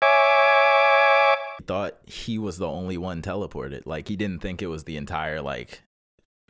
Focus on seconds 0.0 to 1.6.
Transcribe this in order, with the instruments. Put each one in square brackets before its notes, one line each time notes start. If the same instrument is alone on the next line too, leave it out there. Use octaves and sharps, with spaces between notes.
[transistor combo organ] C#5 E5 G#5 D6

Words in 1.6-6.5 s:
thought he was the only one teleported. Like he didn't think it was the entire like